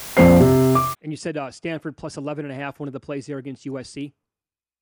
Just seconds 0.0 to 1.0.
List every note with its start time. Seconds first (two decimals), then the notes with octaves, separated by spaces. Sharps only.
0.17 A#1 F2 C4 C5 C7
0.40 C3
0.75 D6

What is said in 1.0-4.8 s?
And you said uh, Stanford plus 11 and a half, one of the plays there against USC?